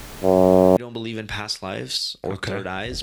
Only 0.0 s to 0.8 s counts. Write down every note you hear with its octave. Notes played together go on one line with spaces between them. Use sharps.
F#2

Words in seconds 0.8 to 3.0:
don't believe in past lives or Okay. third eyes,